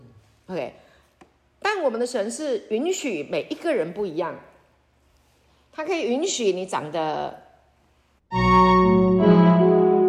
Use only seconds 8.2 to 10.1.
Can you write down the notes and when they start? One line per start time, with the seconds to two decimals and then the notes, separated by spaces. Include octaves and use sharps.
8.35 B1 F#3 A#5 C#6
8.81 A2
9.20 F3 G#3 E4
9.61 G#3 F#4